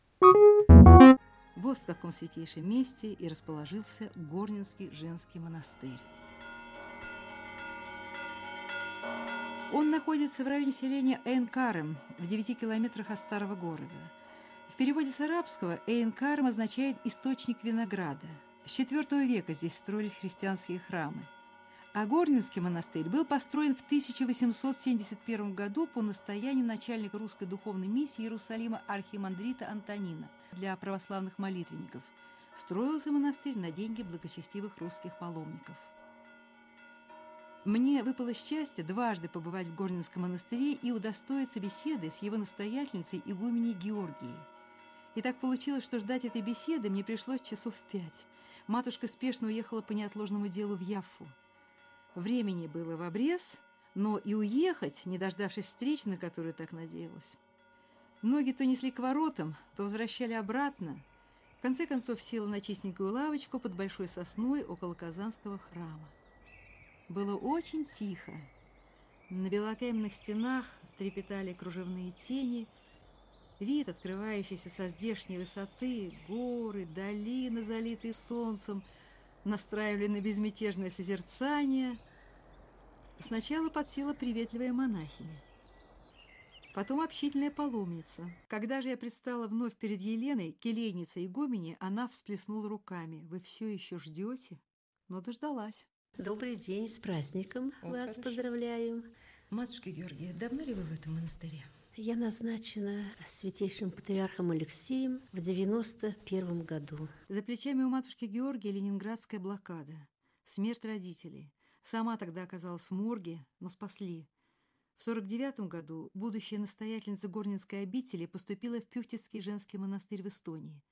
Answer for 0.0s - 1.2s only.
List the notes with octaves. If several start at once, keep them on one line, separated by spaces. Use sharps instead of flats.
F#4 C#6 D#6
G#4
E2 C3 F#3 A#3
E2 F4 F#5 C#6
C4